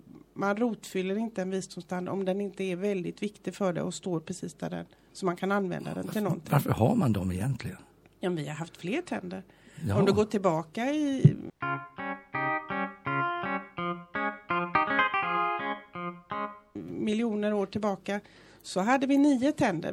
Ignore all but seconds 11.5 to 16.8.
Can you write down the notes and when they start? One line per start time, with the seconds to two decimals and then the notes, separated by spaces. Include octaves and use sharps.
11.62 C#3 F4
11.98 G3 C#4
12.34 C#3 D#4 G4
12.70 G3 C#4
13.06 C#3 F4
13.43 G3 C#4
13.78 F3
14.15 G#3 C#4
14.50 F3 F4
14.75 D#4 G4
14.87 G#3 C#4
14.99 G#4 C5
15.14 G4
15.22 F3 F4 G#4
15.59 G#3 C#4
15.95 F3
16.31 G#3 C#4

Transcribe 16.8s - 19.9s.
miljoner år tillbaka så hade vi nio tänder.